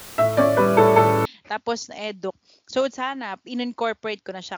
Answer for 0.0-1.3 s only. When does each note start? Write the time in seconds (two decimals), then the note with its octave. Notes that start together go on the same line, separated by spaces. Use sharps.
0.18 A2 E5
0.37 C#4 D5
0.57 G3 B4
0.77 A2 A4
0.96 A2 A4